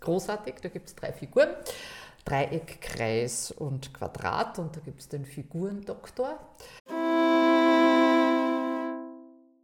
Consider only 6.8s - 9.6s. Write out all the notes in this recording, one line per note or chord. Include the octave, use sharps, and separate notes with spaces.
C4 E4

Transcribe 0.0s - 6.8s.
Großartig, da gibt es drei Figuren. Dreieck, Kreis und Quadrat und da gibt es den Figurendoktor,